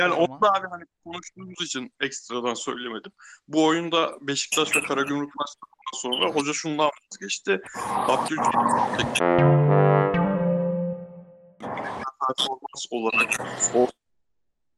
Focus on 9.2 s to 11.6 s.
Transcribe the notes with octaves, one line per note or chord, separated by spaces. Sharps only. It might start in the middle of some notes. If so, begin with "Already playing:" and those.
Already playing: F2
D3
G2
F3
G3
F3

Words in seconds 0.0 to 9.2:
Yani O onu da abi hani konuştuğumuz için ekstradan söylemedim. Bu oyunda Beşiktaş ve Karagümrük maçlarından sonra hoca şundan vazgeçti. Abdülkerim